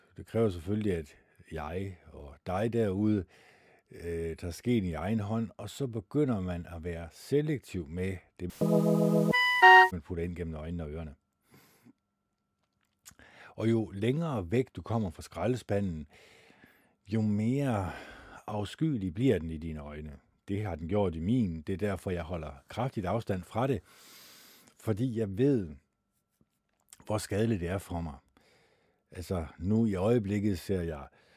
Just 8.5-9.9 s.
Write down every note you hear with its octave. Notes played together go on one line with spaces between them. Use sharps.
E3 G#3
B5
F#4 A#5 F6 G6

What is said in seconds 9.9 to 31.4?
man putter ind gennem øjnene og ørerne. Og jo længere væk du kommer fra skraldespanden, jo mere afskyelig bliver den i dine øjne. Det har den gjort i min. Det er derfor, jeg holder kraftigt afstand fra det. Fordi jeg ved, hvor skadeligt det er for mig. Altså, nu i øjeblikket ser jeg